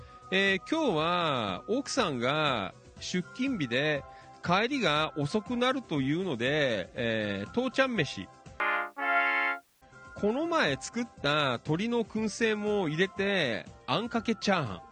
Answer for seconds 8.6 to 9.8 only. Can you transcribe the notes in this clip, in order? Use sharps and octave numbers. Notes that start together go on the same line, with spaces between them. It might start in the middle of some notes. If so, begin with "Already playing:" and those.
Already playing: G#3 D4 F4
C#4 F4 A4 F5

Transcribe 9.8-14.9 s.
この前作った鶏の燻製も入れて、あんかけチャーハン。